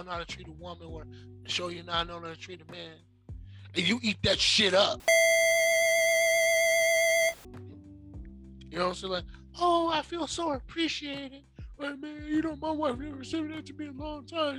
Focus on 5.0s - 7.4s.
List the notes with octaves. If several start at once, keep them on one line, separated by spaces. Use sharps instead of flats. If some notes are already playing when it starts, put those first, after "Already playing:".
E5 C7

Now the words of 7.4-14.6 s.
You know what I'm saying? Like, oh, I feel so appreciated. Like, man, you know, my wife never said that to me in a long time.